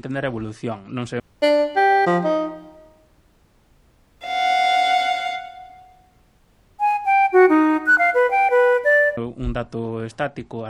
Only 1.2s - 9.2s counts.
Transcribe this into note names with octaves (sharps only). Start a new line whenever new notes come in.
D4
G4
F3
D#4
F5 F#5
G#5
G5
F#4
D#4
F#6
F5
B4
G5
B4
D5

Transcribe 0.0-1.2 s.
entender a evolución. Non sei